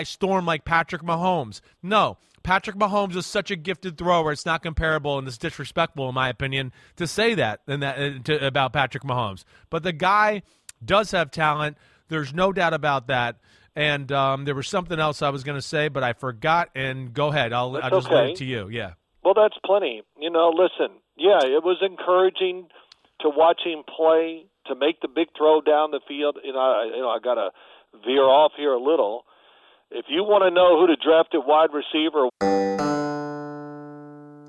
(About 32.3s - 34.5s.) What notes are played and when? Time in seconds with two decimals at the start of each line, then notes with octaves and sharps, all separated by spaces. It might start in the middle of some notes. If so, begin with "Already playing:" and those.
32.41 G2
32.79 D3